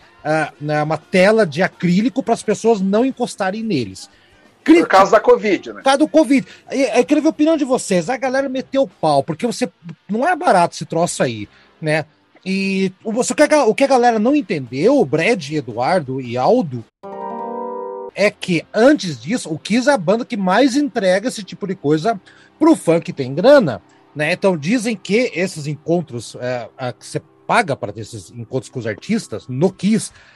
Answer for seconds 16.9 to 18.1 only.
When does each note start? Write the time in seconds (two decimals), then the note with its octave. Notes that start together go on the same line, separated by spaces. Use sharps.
17.03 G3
17.12 A#4
17.21 G4
17.30 A#3
17.39 B4